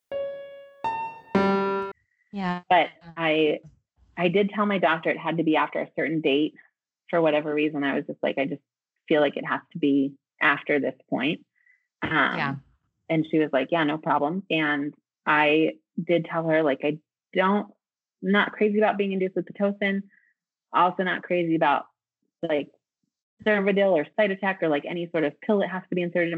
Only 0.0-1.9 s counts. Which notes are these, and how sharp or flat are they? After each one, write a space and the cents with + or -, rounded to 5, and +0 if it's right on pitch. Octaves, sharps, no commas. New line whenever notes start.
C#5 +10
A5 +45
G3 +0